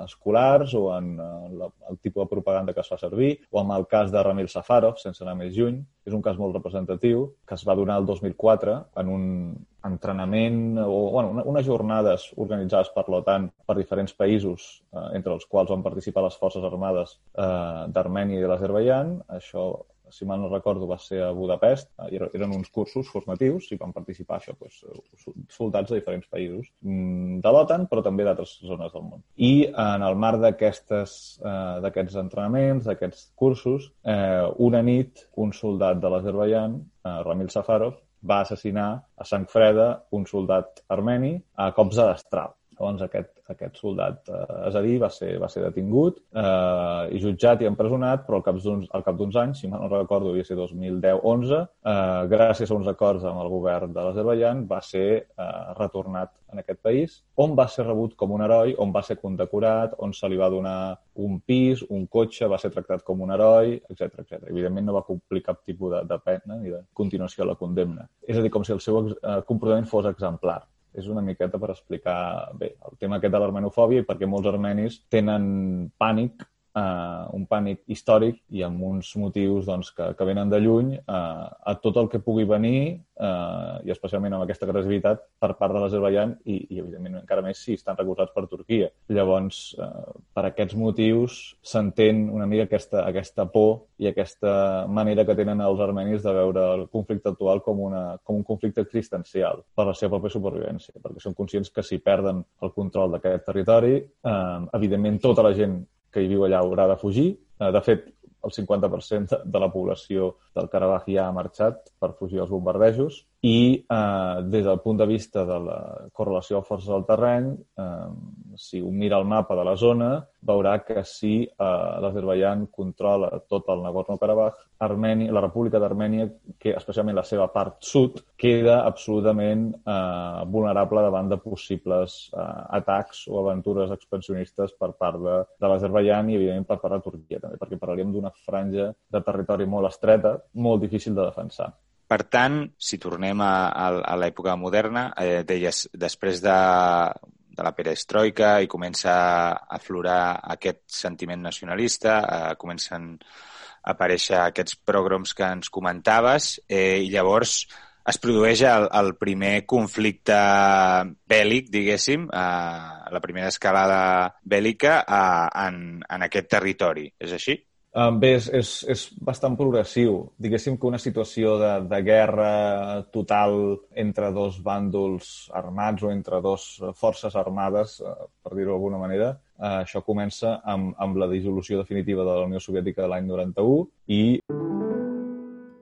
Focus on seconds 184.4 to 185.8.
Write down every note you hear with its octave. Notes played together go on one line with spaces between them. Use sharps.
D3
E3
G3
A3
B3